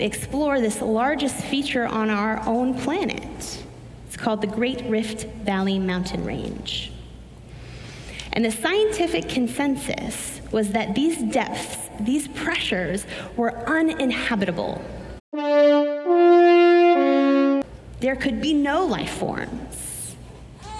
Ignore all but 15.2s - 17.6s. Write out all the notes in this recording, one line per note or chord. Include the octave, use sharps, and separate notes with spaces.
D4
F4
C#4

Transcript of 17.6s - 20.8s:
There could be no life forms.